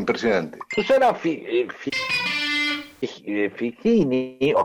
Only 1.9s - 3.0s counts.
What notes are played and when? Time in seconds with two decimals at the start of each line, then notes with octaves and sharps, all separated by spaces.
1.93 C5
2.10 B4
2.26 D4